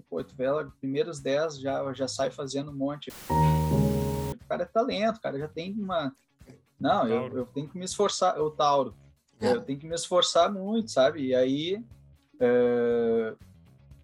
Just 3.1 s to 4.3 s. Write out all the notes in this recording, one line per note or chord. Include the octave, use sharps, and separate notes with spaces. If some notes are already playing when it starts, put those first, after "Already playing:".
D#2 A#5
C#3 G#3